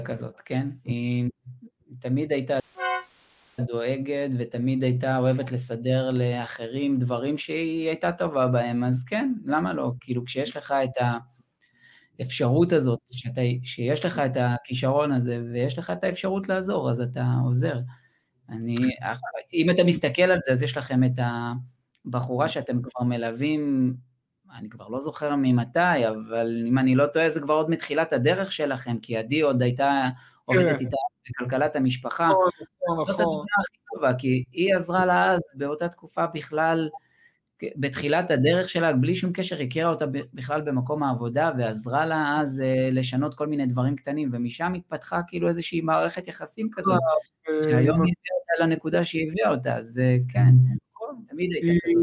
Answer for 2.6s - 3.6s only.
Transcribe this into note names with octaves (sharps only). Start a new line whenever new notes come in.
F#4 C5 F#5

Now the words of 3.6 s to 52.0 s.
דואגת ותמיד הייתה אוהבת לסדר לאחרים דברים שהיא הייתה טובה בהם, אז כן, למה לא? כאילו כשיש לך את ה... האפשרות הזאת, שאתה, שיש לך את הכישרון הזה ויש לך את האפשרות לעזור, אז אתה עוזר. אני, אם אתה מסתכל על זה, אז יש לכם את הבחורה שאתם כבר מלווים, אני כבר לא זוכר ממתי, אבל אם אני לא טועה, זה כבר עוד מתחילת הדרך שלכם, כי עדי עוד הייתה עובדת כן. איתה בכלכלת המשפחה. נכון, נכון. זאת הדוגמה הכי טובה, כי היא עזרה לה אז, באותה תקופה בכלל, בתחילת הדרך שלה, בלי שום קשר, הכירה אותה בכלל במקום העבודה, ועזרה לה אז אה, לשנות כל מיני דברים קטנים, ומשם התפתחה כאילו איזושהי מערכת יחסים כזאת, אה, שהיום היא הביאה אותה לנקודה שהיא הביאה אותה, אז אה, כן, נכון, תמיד הייתה כזאת.